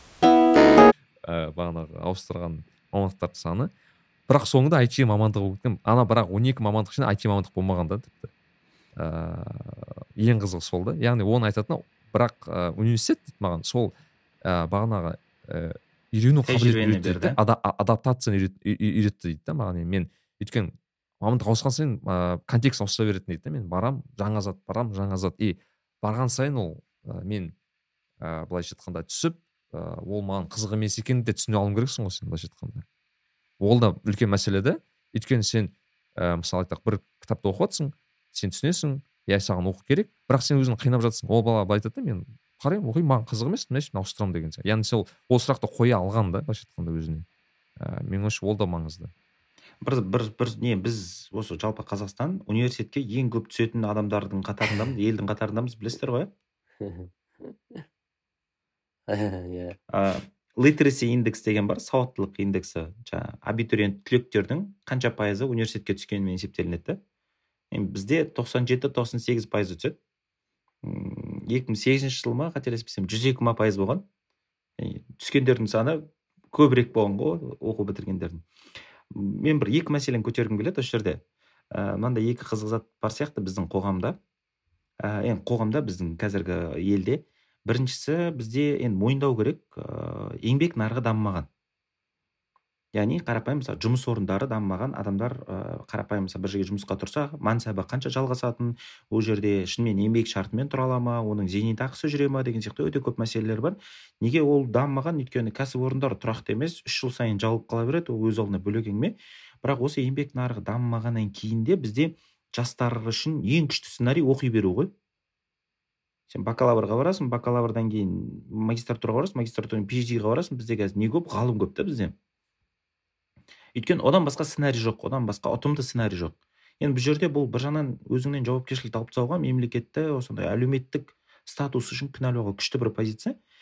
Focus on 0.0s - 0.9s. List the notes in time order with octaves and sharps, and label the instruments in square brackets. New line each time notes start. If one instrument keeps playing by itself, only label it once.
[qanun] B3 E4
[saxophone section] D2 D#4
[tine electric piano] A#3 G#4 [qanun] A#4 C#5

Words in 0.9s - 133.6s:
Ә, бағанағы ауыстырған мамандықтардың саны. Бірақ соңында айти мамандығы өткен ана бірақ он екі мамандық ішінде айти мамандық болмаған да тіпті ыыы ең қызығы сол да. Яғни оны айтатыны бірақ ә, университет дейді маған сол ә, бағанағы ә, үйрену қабілетін үйретті адаптацияны үйретті дейді да маған мен өйткені мамандық ауысқан сайын ә, контекст ауыса беретін дейді да мен барам жаңа зат барам жаңа зат. И барған сайын ол ә, мен ә, былайша айтқанда түсіп ә, ол маған қызық емес екенін де түсіне алуым керексің ғой сен былайша айтқанда. Ол да үлкен мәселе да өйткені сен ә, мысалы айтайық бір кітапты оқып жатрсың сен түсінесің иә саған оқу керек. бірақ сен өзің қинап жатрсың ол бала былай айтады да мен қараймын оқимын маған қызық емес мына мен ауыстырамын деген сияқты. Яғни сол ол сұрақты қоя алған да былайша айтқанда өзіне ііі менің ойымша ол да маңызды. Бір бір бір не біз осы жалпы қазақстан университетке ең көп түсетін адамдардың қатарындамыз елдің қатарындамыз білесіздер ғой? Иә. Литераси индекс деген бар сауаттылық индексі. Жаңағы абитуриент түлектердің қанша пайызы университетке түскенімен есептелінеді да. Енді бізде 97-98 пайызы түседі. Екі мың сегізінші жыл ма қателеспесем жүз екі ма пайыз болған. Түскендердің саны көбірек болған ғой оқу бітіргендердің. Мен бір екі мәселені көтергім келеді осы жерде. Ә, мынандай екі қызық зат бар сияқты біздің қоғамда. Ә, енді қоғамда біздің қазіргі елде біріншісі бізде енді мойындау керек ә, еңбек нарығы дамымаған. Яғни қарапайым мысалы жұмыс орындары дамымаған адамдар ә, қарапайым мысалы бір жерге жұмысқа тұрса мансабы қанша жалғасатын ол жерде шынымен еңбек шартымен тұра ала ма оның зейнетақысы жүре ма деген сияқты өте көп мәселелер бар. Неге ол дамымаған? Өйткені кәсіпорындар тұрақты емес үш жыл сайын жабылып қала береді ол өз алдына бөлек әңгіме бірақ осы еңбек нарығы дамымағаннан кейін де бізде жастар үшін ең күшті сценарий оқи беру ғой. Сен бакалаврға барасың бакалаврдан кейін магистратураға барасың магистратурадан phd ға барасың бізде қазір не көп ғалым көп та бізде. Өйткені одан басқа сценарий жоқ одан басқа ұтымды сценарий жоқ. Енді бұл жерде бұл бір жағынан өзіңнен жауапкершілік алып тастауға мемлекетті осындай әлеуметтік статус үшін кінәлауға күшті бір позиция.